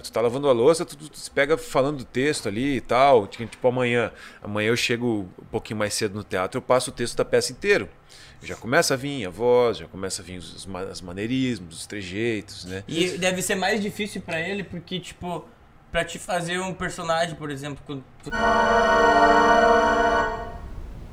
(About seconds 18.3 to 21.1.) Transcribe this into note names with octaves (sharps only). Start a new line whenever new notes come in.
G2 A3 A#3 A#4 F#6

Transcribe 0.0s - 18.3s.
Tu tá lavando a louça, tu, tu, tu se pega falando do texto ali e tal. Tipo, amanhã. Amanhã eu chego um pouquinho mais cedo no teatro, eu passo o texto da peça inteiro. Já começa a vir a voz, já começa a vir os, os ma- os maneirismos, os trejeitos, né? E deve ser mais difícil pra ele, porque, tipo, pra te fazer um personagem, por exemplo,